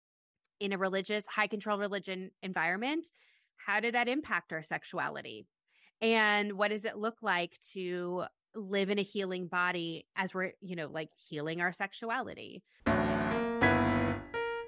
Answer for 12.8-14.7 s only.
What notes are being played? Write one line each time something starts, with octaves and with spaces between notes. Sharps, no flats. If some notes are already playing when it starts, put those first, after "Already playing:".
D1 A1 D2
A#3
G1 D#2 B3 E4 G#6 B6
A#4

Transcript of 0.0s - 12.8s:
in a religious, high control religion environment, how did that impact our sexuality? And what does it look like to live in a healing body as we're you know like healing our sexuality